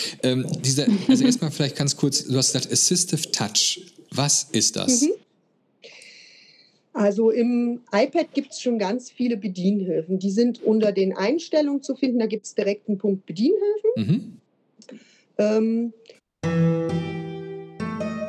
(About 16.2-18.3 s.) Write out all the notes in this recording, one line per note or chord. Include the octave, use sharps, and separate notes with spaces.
E3
G4
A3
D#5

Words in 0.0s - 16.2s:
Ähm, dieser, also erstmal vielleicht ganz kurz, du hast gesagt Assistive Touch. Was ist das? Mhm. Also im iPad gibt es schon ganz viele Bedienhilfen. Die sind unter den Einstellungen zu finden. Da gibt es direkt einen Punkt Bedienhilfen. Mhm. Ähm,